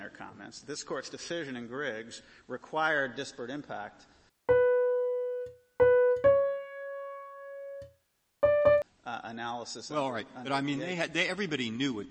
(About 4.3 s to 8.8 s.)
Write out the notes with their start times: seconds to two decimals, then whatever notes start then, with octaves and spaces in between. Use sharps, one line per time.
4.49 B4
5.80 B4
6.24 C#5
8.43 D5
8.65 D5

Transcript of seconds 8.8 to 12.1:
uh, analysis. Well, all right, but I mean, they had, they, everybody knew what